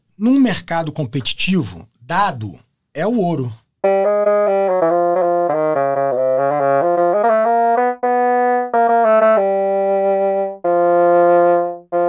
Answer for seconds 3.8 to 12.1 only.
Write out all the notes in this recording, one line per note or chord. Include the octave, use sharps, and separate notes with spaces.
G3
G#3
G#3
G3
F#3
E3
F3
F#3
F3
D3
D#3
C#3
C#3
B2
C3
C#3
D3
C#3
F3
F3
G#3
A#3
A3
A#3
B3
B3
A#3
A#3
A3
A3
G3
F3
F3